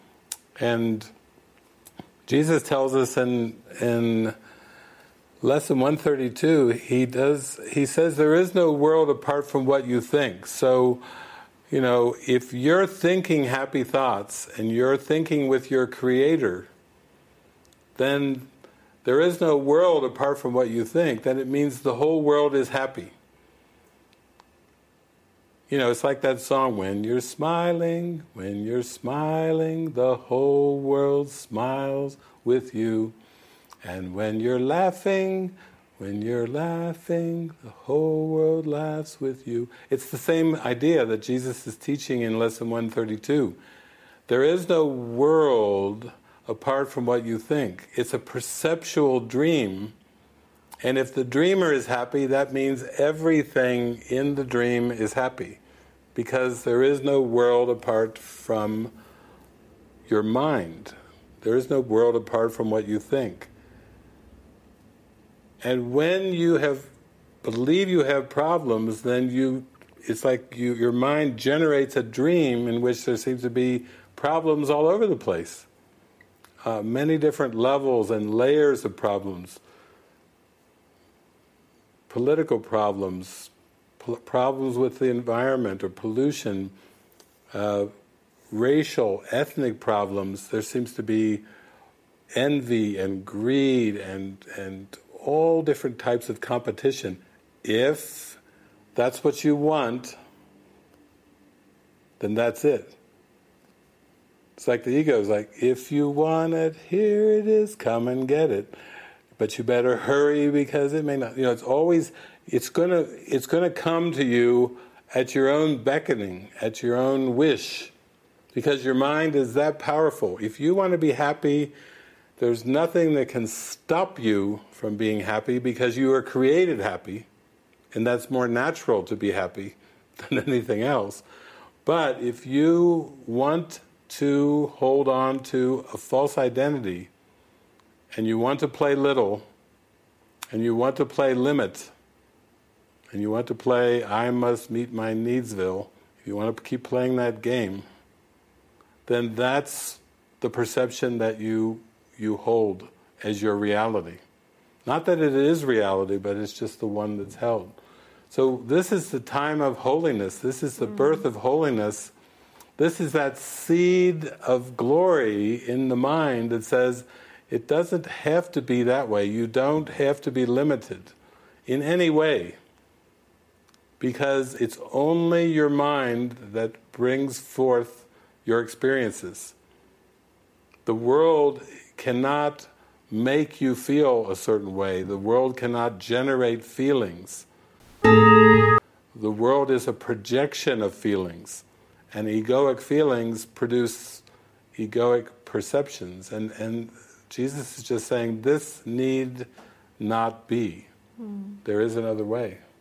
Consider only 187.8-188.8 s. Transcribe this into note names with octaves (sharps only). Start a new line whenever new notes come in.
A2 G#4 A4 A#5